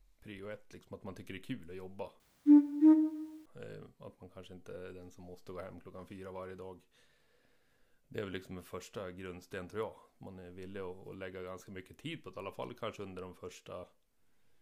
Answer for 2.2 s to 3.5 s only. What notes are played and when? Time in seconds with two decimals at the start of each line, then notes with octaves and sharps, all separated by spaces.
2.47 D4
2.81 D#4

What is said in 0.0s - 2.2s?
prio ett, liksom att man tycker det är kul att jobba.